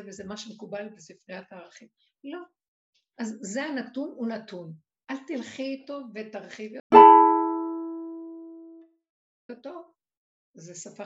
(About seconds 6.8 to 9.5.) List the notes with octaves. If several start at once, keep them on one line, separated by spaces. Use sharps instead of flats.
E4 G#4 A5 B5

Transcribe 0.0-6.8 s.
וזה מה שמקובל בספריית הערכים. לא. אז זה הנתון, הוא נתון. אל תלכי איתו ותרחיבי